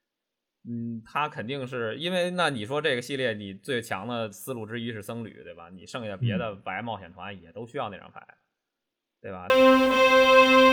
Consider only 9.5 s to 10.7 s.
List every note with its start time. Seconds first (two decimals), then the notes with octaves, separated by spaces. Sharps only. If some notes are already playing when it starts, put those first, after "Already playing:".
Already playing: C4 C5
9.91 C4 C5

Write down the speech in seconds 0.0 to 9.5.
嗯，他肯定是因为那你说这个系列你最强的思路之一是僧侣，对吧？你剩下别的白冒险团也都需要那张牌。对吧？